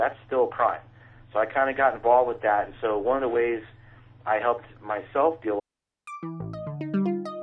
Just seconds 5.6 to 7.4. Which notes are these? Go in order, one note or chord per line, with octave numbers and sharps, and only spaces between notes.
D6
E3
A1
D#5
D3
D#4
G3
F4
D#5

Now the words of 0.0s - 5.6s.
that's still a crime. So I kind of got involved with that, and so one of the ways I helped myself deal